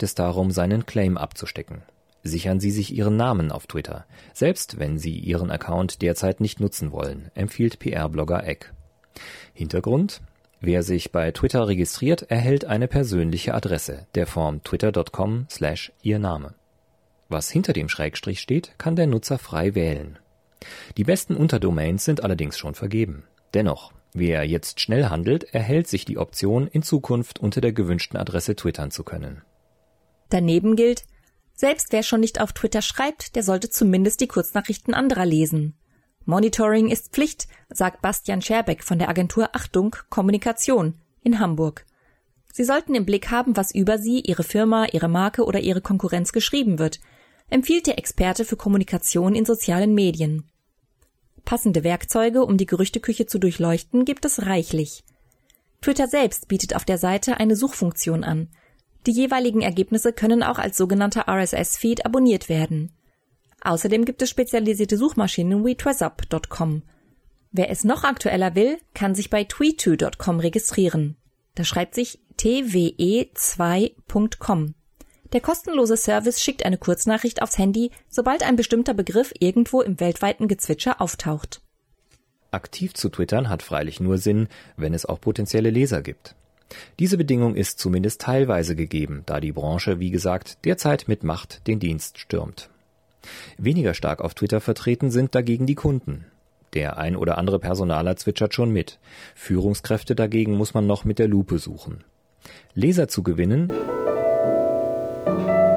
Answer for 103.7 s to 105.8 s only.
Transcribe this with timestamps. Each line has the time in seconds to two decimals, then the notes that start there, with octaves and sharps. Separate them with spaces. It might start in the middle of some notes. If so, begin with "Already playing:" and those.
Already playing: B2 G#3 C#4 E4 A4
103.80 A4
103.88 B4
104.07 D5
104.16 E5
104.43 B2 G#3 C#4 E4 E5
105.27 F#2 E3 A3 D5
105.48 E5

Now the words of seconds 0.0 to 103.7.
es darum, seinen Claim abzustecken. Sichern Sie sich Ihren Namen auf Twitter, selbst wenn Sie Ihren Account derzeit nicht nutzen wollen, empfiehlt PR-Blogger Eck. Hintergrund? Wer sich bei Twitter registriert, erhält eine persönliche Adresse, der Form twitter.com slash Ihr Name. Was hinter dem Schrägstrich steht, kann der Nutzer frei wählen. Die besten Unterdomains sind allerdings schon vergeben. Dennoch, wer jetzt schnell handelt, erhält sich die Option, in Zukunft unter der gewünschten Adresse twittern zu können. Daneben gilt, selbst wer schon nicht auf Twitter schreibt, der sollte zumindest die Kurznachrichten anderer lesen. Monitoring ist Pflicht, sagt Bastian Scherbeck von der Agentur Achtung Kommunikation in Hamburg. Sie sollten im Blick haben, was über Sie, Ihre Firma, Ihre Marke oder Ihre Konkurrenz geschrieben wird, empfiehlt der Experte für Kommunikation in sozialen Medien. Passende Werkzeuge, um die Gerüchteküche zu durchleuchten, gibt es reichlich. Twitter selbst bietet auf der Seite eine Suchfunktion an. Die jeweiligen Ergebnisse können auch als sogenannter RSS-Feed abonniert werden. Außerdem gibt es spezialisierte Suchmaschinen wie TwezzUp.com. Wer es noch aktueller will, kann sich bei tweeto.com registrieren. Das schreibt sich twe2.com. Der kostenlose Service schickt eine Kurznachricht aufs Handy, sobald ein bestimmter Begriff irgendwo im weltweiten Gezwitscher auftaucht. Aktiv zu twittern hat freilich nur Sinn, wenn es auch potenzielle Leser gibt. Diese Bedingung ist zumindest teilweise gegeben, da die Branche, wie gesagt, derzeit mit Macht den Dienst stürmt. Weniger stark auf Twitter vertreten sind dagegen die Kunden. Der ein oder andere Personaler zwitschert schon mit. Führungskräfte dagegen muss man noch mit der Lupe suchen. Leser zu gewinnen